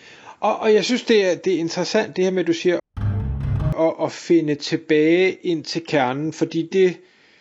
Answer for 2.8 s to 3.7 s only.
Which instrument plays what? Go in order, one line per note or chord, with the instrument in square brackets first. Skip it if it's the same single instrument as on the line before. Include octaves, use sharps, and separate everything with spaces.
[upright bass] A1 G2
C#2
C#2 G2
C3 D#3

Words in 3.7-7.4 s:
at, at finde tilbage ind til kernen, fordi det